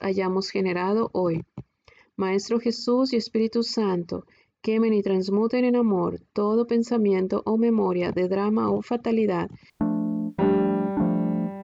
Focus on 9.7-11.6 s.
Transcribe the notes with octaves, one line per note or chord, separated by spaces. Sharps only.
F3 A3 D4
F3 G3 A3 D4
F3 A3 D4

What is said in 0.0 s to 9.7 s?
hayamos generado hoy. Maestro Jesús y Espíritu Santo, quemen y transmuten en amor todo pensamiento o memoria de drama o fatalidad